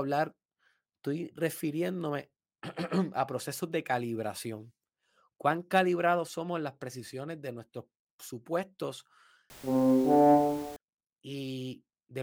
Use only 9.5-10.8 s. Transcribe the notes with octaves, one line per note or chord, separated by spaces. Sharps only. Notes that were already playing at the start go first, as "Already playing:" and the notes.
C3
D3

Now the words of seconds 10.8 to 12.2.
y de